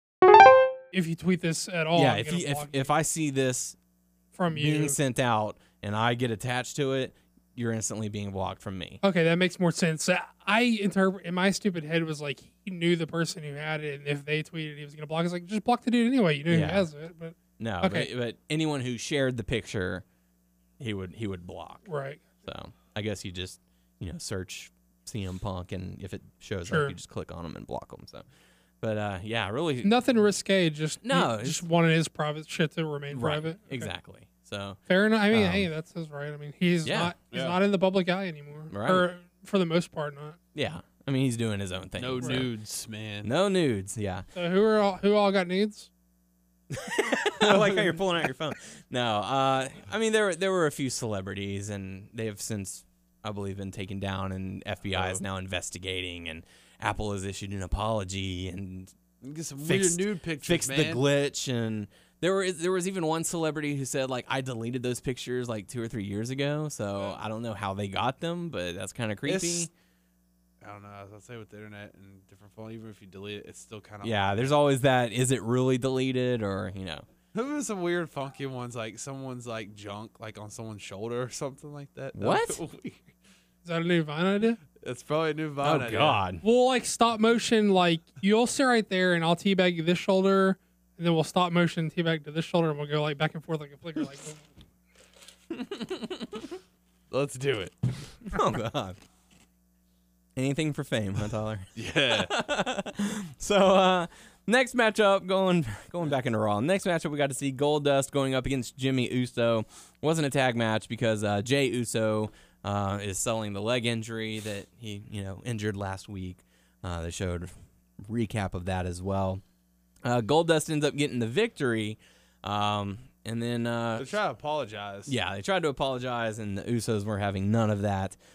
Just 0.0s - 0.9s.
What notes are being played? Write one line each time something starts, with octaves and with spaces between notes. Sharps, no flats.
F#4
G#4
A5
G5
C5